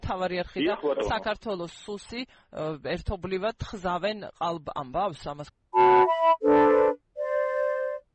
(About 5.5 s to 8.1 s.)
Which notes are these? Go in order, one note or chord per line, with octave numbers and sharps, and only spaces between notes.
F#4 C#5 A5 B5
E5 B5
D4 A4 B4 C5
C5 D5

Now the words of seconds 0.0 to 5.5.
მთავარი არხი და საქართველოს სუსი ერთობლივად ხზავენ ყალბ ამბავს ამას